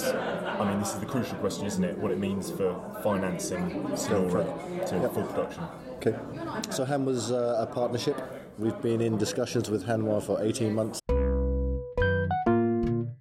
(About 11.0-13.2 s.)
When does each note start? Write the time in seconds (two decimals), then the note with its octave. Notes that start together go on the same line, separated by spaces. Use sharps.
11.09 C2 C#4 B4
11.98 F#2 D#3 B4 G6
12.31 F#5
12.46 A2 A#3 F4
12.83 A#2 D3